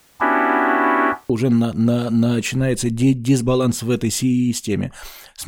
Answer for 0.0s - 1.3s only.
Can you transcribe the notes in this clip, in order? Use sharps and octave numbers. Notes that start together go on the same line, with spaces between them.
B3 C#4 D4 E4 F#4 G4